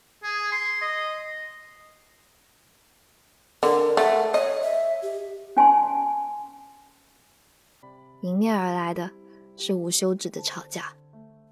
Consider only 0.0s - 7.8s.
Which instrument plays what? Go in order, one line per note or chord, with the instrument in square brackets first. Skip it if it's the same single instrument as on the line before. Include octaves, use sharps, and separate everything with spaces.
[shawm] G#4
C6
D#5
[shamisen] D3 [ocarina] A#4
[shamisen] A3 [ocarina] F#5
[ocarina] C#5 [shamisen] D#5
[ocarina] E5
G4
[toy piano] C#4 G#5 A5 C6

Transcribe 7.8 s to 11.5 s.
迎面而来的是无休止的吵架。